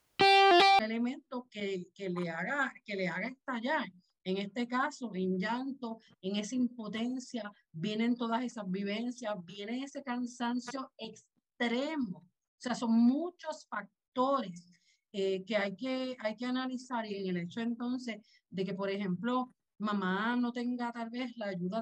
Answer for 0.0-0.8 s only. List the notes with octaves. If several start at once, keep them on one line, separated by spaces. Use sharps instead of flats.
G4
F4
G4